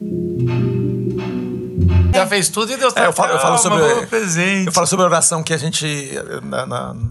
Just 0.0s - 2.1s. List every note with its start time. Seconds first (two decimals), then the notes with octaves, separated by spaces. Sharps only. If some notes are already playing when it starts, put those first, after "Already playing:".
Already playing: F3 G#3
0.11 F3
0.35 B2
0.59 G3
0.83 D4
1.06 F#3
1.29 B3
1.53 F#3
1.77 F2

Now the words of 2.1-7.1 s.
já fez tudo e Deus tá É, eu falo, eu falo "Calma, sobre eu falo sobre a oração que a gente na, na-